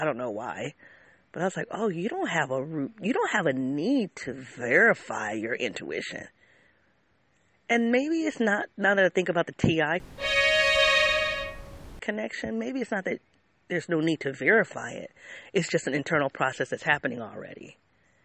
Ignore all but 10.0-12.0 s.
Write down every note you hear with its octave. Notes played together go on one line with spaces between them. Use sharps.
C#5 D#5